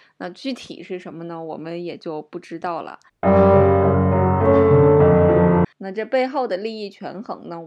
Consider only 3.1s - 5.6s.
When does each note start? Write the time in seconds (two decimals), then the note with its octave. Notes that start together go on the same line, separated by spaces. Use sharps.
3.23 F#2 G3
3.53 C#3
3.83 F#2
4.12 F#3
4.40 A3 C#4
4.71 D3
5.00 F2
5.29 F3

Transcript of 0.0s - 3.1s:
那具体是什么呢？我们也就不知道了。